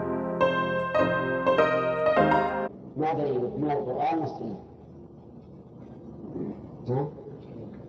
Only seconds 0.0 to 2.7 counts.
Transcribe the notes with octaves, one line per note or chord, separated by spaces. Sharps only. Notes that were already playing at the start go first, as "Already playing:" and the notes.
Already playing: F2 C3 F3 G#3 C4
C5
D#5
C2 C3 F3 C4 C5
C5
A#4 D#5
D#5
D#2 D#3 G#3 C4 C5 F5
F5 A#5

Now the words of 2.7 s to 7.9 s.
ما دليل من القرآن والسنة. ها؟